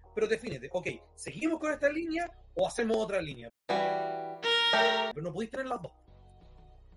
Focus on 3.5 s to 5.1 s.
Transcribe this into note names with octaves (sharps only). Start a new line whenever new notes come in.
E3 G3 F#4
A#4
A3 G4